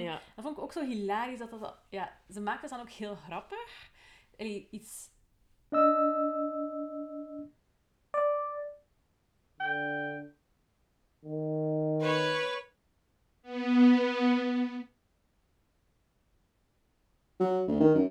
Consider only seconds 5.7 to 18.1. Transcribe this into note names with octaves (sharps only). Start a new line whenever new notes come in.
D4 D#5 E6
D5
D3 G5
D#3
B4 C#5
B3
F#3
D2
D#3
F#2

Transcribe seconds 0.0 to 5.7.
Ja. Dat vond ik ook zo hilarisch. Dat dat, ja, ze maken het dan ook heel grappig. Allee, iets